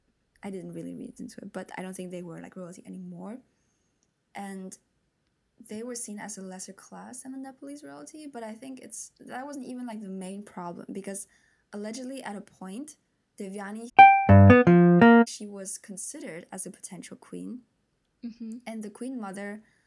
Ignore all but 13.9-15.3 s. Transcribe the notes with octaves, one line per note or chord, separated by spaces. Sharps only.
G5
G2
B3
F3
A#3